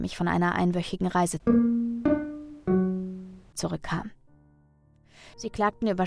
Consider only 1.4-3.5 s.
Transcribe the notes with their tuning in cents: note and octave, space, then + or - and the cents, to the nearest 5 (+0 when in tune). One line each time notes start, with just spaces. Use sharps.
A#3 +10
D4 +25
F#3 +10